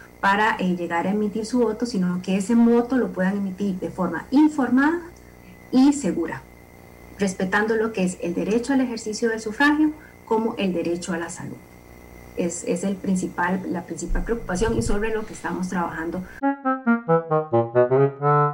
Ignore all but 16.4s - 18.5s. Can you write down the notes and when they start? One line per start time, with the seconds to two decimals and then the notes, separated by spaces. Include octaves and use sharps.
16.43 C#4
16.65 C4
16.87 A#3
17.08 E3
17.31 D#3
17.53 A#2
17.75 B2
17.90 C3
17.97 C#3
18.19 D3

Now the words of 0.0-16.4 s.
para eh, llegar a emitir su voto, sino que ese voto lo puedan emitir de forma informada y segura, respetando lo que es el derecho al ejercicio del sufragio como el derecho a la salud. Es, es el principal, la principal preocupación y sobre lo que estamos trabajando